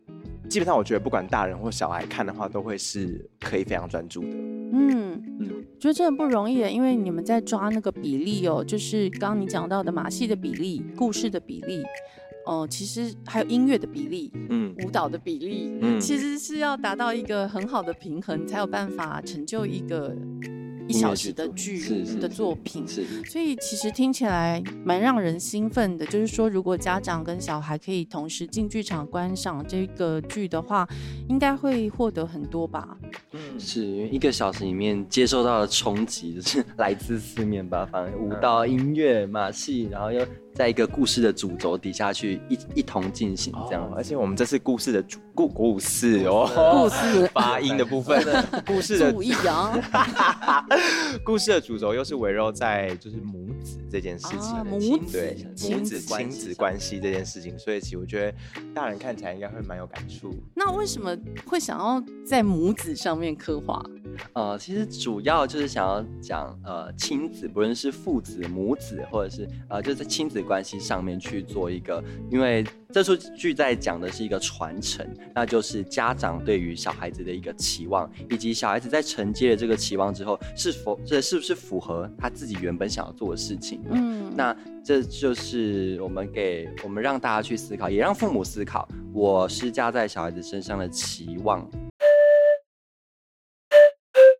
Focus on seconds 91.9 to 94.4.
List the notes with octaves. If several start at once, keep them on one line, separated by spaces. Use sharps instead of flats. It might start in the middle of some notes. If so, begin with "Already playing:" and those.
D5
D5
C5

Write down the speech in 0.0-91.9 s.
基本上，我觉得不管大人或小孩看的话，都会是可以非常专注的。嗯嗯，觉得真的不容易，因为你们在抓那个比例哦，就是刚刚你讲到的马戏的比例、故事的比例，哦，其实还有音乐的比例，嗯，舞蹈的比例，嗯，其实是要达到一个很好的平衡，才有办法成就一个。一小时的剧的作品，是，所以其实听起来蛮让人兴奋的。就是说，如果家长跟小孩可以同时进剧场观赏这个剧的话，应该会获得很多吧？嗯，是因为一个小时里面接受到的冲击，就是来自四面八方，舞蹈、音乐、马戏，然后又。在一个故事的主轴底下去一一同进行这样，而且我们这次故事的主故故事哦，故事。发音的部分，故事的主意啊，故事的主轴又是围绕在就是母子这件事情，母子对母子亲子关系这件事情，所以其实我觉得大人看起来应该会蛮有感触。那为什么会想要在母子上面刻画？呃，其实主要就是想要讲呃亲子，不论是父子、母子，或者是呃就是在亲子关系上面去做一个，因为这出剧在讲的是一个传承，那就是家长对于小孩子的一个期望，以及小孩子在承接了这个期望之后，是否这是不是符合他自己原本想要做的事情？嗯，那这就是我们给我们让大家去思考，也让父母思考，我施加在小孩子身上的期望。